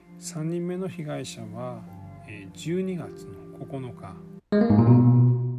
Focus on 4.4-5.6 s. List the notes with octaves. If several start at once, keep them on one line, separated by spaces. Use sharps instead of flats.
G#3
A#3
G#2
A#2
B2